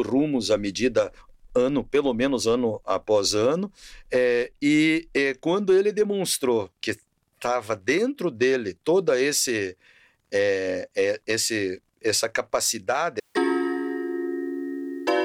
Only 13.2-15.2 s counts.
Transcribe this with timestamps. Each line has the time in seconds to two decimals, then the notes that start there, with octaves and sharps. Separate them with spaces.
13.35 C#4 F4 F#4 G#4 A#6
15.07 E4 F#4 B4 D5 F5 C6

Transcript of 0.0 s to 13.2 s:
rumos à medida ano, pelo menos ano após ano, é, e é, quando ele demonstrou que estava dentro dele toda esse é, é, esse, essa capacidade,